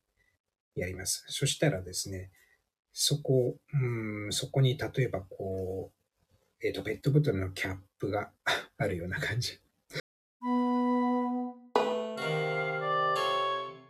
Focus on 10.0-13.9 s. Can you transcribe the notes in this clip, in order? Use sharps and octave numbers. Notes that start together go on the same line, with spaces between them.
B3 B5
A3 B4
C3 D#3 F#4 F5
D5
F4 A4 C#5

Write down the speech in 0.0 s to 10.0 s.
やります。そしたらですね、そこ、うん、そこに例えばこう、えっ、ー、と、ペットボトルのキャップがあるような感じ。